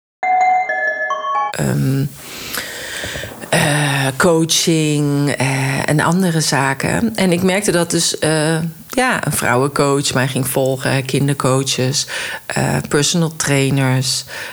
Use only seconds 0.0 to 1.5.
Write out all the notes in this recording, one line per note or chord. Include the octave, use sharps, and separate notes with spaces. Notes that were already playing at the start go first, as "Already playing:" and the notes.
F#5
F#5
D#5
D#5
C#6
G#5